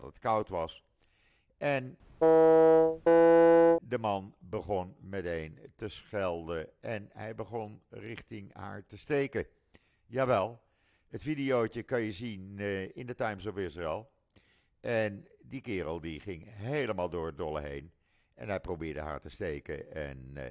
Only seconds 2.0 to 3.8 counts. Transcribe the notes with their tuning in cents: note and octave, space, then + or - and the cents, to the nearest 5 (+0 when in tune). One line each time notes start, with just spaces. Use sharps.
E3 -40
E3 +20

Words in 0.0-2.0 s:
het koud was. En